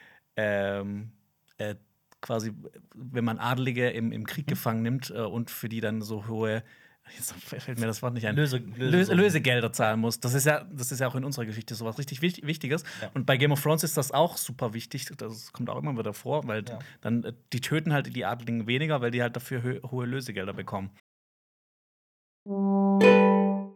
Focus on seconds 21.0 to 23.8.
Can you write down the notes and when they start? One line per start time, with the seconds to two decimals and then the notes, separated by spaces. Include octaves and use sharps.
22.48 G3
23.01 A4 B4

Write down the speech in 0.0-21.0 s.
ähm, äh, quasi, wenn man Adelige im, im Krieg gefangen nimmt äh, und für die dann so hohe Jetzt fällt mir das Wort nicht ein. Löse- Löse. Lösegelder zahlen muss. Das ist ja, das ist ja auch in unserer Geschichte sowas richtig wichtig, Wichtiges. Ja. Und bei Game of Thrones ist das auch super wichtig. Das kommt auch immer wieder vor, weil Ja. dann äh, die töten halt die Adligen weniger, weil die halt dafür hohe Lösegelder bekommen.